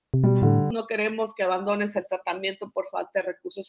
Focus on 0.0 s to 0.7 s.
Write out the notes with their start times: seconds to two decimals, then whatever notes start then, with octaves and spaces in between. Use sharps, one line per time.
0.14 C3
0.24 B2 G3
0.42 A2 D3